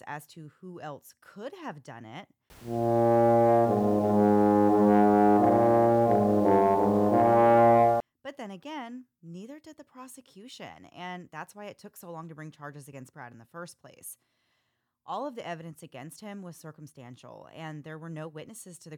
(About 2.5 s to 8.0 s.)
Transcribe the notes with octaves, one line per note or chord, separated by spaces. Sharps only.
A#2
G#2
G#2
G#2
A#2
G#2
G2
G#2
A#2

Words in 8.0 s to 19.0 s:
But then again, neither did the prosecution, and that's why it took so long to bring charges against Brad in the first place. All of the evidence against him was circumstantial, and there were no witnesses to the